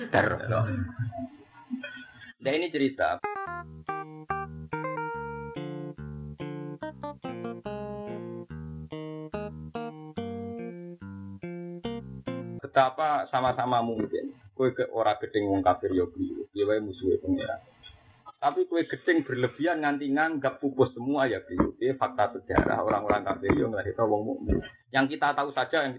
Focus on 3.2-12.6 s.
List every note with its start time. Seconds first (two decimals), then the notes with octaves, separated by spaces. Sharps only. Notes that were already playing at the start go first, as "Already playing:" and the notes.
3.24 G#4
3.36 G4
3.47 D#2 F4
3.89 D#3 G4
4.30 D#2 G4
4.73 D#3 A#4
4.84 C5
4.97 A#4
5.15 D2
5.56 D3 F3
5.98 D2
6.40 D3 F3
6.82 C2 D#4
7.03 D4
7.24 F3 C4
7.29 A#2
7.44 A#3
7.65 C2 G#3
8.07 A#2 F3
8.50 D#2
8.92 D#3
9.34 D#2 G#3
9.75 D#3 A#3
10.17 G2 A#3
10.59 F3
11.02 G2
11.43 F3
11.85 C2 A#3
12.27 A#2 F3 C4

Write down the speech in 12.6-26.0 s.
betapa sama-sama mungkin. Kue ke ora gedeng wong kafir yo kliru. Dia wae musuhe. Tapi kue gedeng berlebihan nganti nganggap pupus semua ya kliru. Ini fakta sejarah orang-orang kafir yo ngelahirno wong mukmin. Yang kita tahu saja, yang